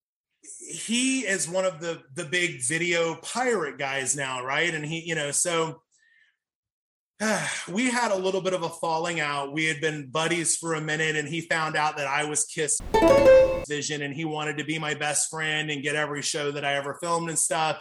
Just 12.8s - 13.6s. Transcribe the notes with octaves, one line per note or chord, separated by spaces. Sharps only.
A4
E4
C#5
D4
C5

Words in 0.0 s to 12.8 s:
he is one of the the big video pirate guys now, right? And he, you know, so we had a little bit of a falling out. We had been buddies for a minute, and he found out that I was Kiss